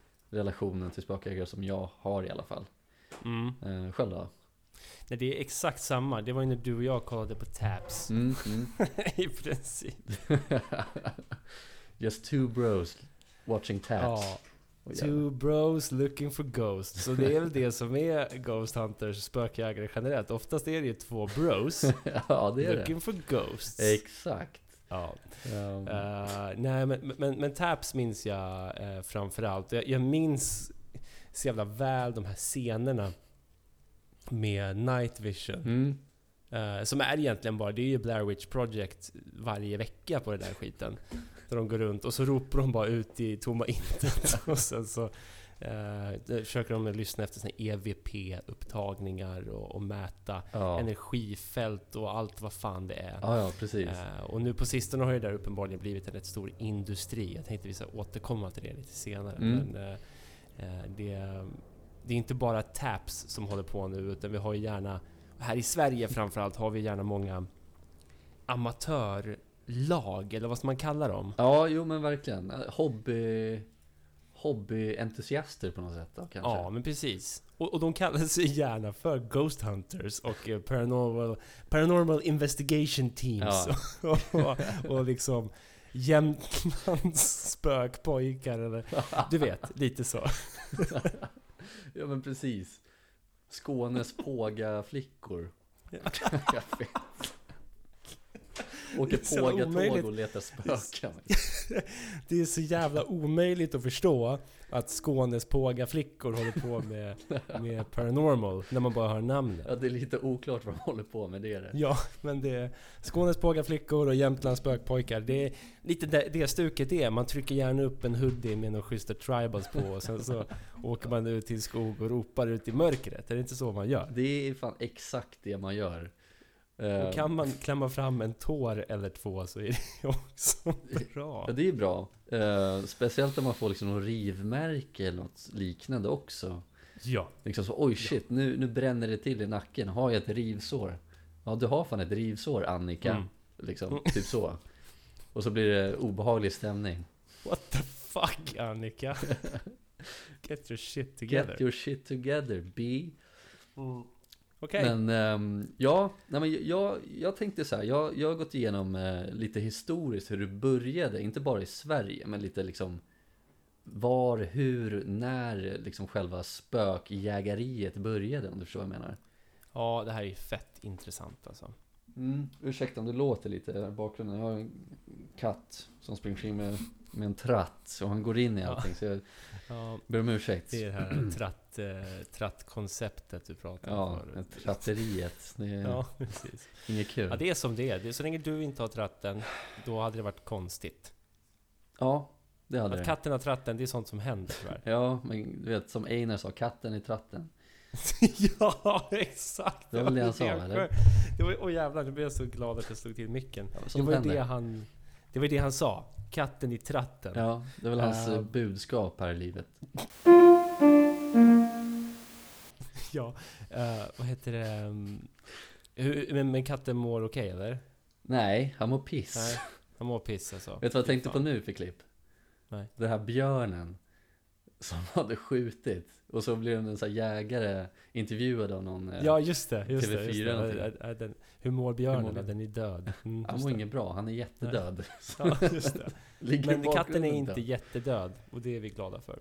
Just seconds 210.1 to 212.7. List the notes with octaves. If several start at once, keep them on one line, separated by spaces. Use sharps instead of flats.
F4
D4
A#3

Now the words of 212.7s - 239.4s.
Ja, eh, vad heter det? um, hur, men, men katten mår okej eller? Nej, han mår piss. Nej, han mår piss alltså. Vet du vad jag tänkte på nu för klipp? Nej. Den här björnen som hade skjutit och så blir en sån här jägare intervjuad av någon. eh, Ja, just det. Just det, TV4 just det. Är, är den, hur mår björnen? Hur mår Ja, Den är död. Mm, han just mår det. inget bra, han är jättedöd. Ja, just det. Men katten är inte död. jättedöd och det är vi glada för.